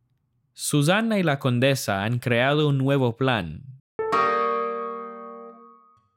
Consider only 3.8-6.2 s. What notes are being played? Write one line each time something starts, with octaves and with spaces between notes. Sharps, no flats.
A4
G3 A#3 C#6 D#6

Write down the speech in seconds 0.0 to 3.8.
Susana y la condesa han creado un nuevo plan